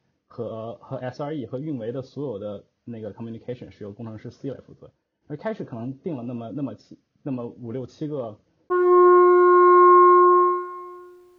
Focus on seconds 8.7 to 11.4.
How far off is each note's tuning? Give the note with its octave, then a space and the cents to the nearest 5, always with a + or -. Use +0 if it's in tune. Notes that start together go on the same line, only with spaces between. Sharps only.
F4 +40